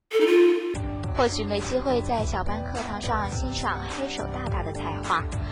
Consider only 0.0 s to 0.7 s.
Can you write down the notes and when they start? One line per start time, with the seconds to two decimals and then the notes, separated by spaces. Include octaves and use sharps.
0.12 A4
0.21 D#4
0.27 F4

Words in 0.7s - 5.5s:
或许没机会在小班课堂上欣赏黑手大大的才华，